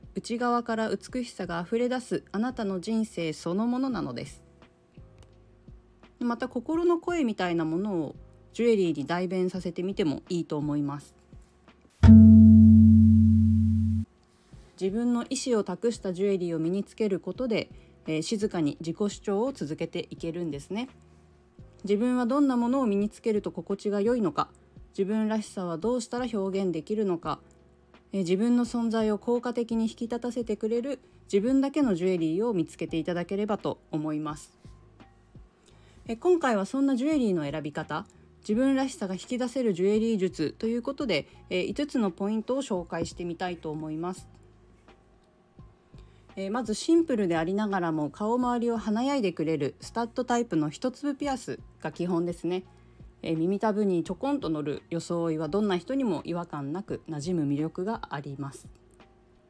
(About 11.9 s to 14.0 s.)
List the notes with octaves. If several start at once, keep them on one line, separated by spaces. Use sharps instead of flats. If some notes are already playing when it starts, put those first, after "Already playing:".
F#2 A3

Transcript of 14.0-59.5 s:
自分の意思を託したジュエリーを身につけることで、えー、静かに自己主張を続けていけるんですね。自分はどんなものを身につけると心地が良いのか自分らしさはどうしたら表現できるのかえ自分の存在を効果的に引き立たせてくれる自分だけのジュエリーを見つけていただければと思います。え今回はそんなジュエリーの選び方 自分らしさが引き出せるジュエリー術ということで、え5つのポイントを紹介してみたいと思います、えまずシンプルでありながらも顔周りを華やいでくれるスタッドタイプの一粒ピアスが基本ですね。え、耳たぶにちょこんと乗る装いはどんな人にも違和感なく馴染む魅力があります。